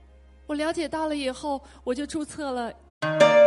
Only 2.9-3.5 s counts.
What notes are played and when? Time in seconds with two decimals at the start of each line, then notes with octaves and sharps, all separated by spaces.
3.02 D#3
3.20 A#3 D5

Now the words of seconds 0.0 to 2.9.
我了解到了以后，我就注册了